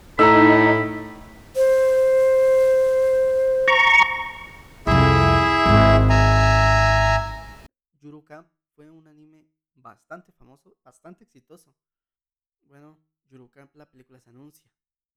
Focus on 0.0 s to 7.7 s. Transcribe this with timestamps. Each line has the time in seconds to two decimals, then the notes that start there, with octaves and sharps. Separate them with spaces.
0.19 A2 D#4 A#5 B5 E6
1.56 C5
3.68 A#5 C#6
4.87 C2 F2 E4 G#4 E5
5.66 G#1 G#2
6.10 E5 G#5 A#5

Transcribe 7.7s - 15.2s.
Yuru Camp fue un anime bastante famoso, bastante exitoso. Bueno, Yuru Camp, la película se anuncia.